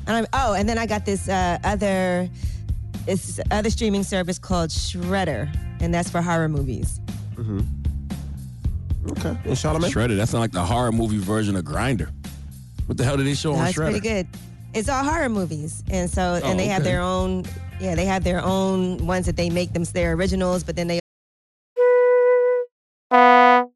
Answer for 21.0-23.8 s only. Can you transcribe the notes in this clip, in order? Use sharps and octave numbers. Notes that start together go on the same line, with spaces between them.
B4
B3 F5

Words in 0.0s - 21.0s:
I don't, oh, and then I got this uh, other this other streaming service called Shudder, and that's for horror movies. Okay. And Charlamagne? Shudder. That sounds like the horror movie version of Grindr. What the hell did they show on That's Shudder? pretty good. It's all horror movies, and so Oh, and they have their own. Yeah, they have their own ones that they make them their originals, but then they